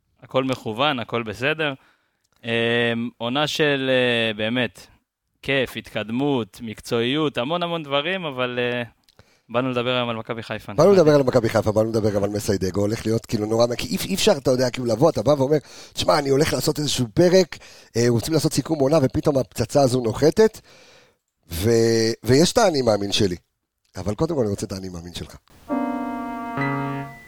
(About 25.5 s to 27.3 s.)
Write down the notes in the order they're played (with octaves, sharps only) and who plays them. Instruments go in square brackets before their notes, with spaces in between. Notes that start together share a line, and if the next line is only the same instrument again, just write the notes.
[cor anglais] A#3 [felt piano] B3 C#4 D4
[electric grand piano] C#3 B6